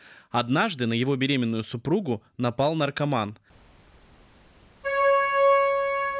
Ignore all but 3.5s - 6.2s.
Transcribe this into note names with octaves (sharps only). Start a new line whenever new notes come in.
C#5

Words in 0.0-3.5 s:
Однажды на его беременную супругу напал наркоман.